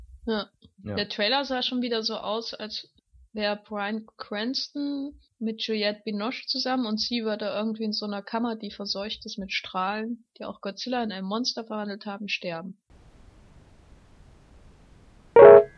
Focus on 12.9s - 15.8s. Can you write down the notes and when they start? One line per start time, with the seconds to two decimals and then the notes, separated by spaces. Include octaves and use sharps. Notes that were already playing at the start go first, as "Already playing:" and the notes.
15.36 A#4
15.39 C#5
15.42 G#4
15.45 E5